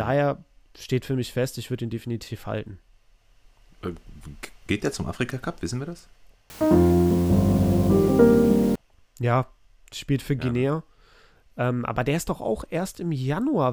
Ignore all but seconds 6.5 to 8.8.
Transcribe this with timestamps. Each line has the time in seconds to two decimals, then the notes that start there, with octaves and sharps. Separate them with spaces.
6.61 D#4
6.71 F2 F4
6.91 F3
7.11 F2
7.30 G1
7.49 F2
7.69 F3
7.89 D#3 G3 G4
8.08 C4 G4
8.19 A#3 A#4
8.29 G2
8.49 G2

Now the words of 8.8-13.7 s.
Ja, spielt für Guinea. Ja. Ähm, aber der ist doch auch erst im Januar.